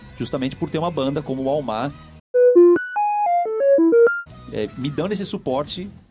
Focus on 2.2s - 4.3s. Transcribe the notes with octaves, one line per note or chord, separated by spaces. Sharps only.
B4
F4
F#6
G#5
F5
A4
C#5
E4
A#4
F6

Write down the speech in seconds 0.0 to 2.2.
justamente por ter uma banda como o Almar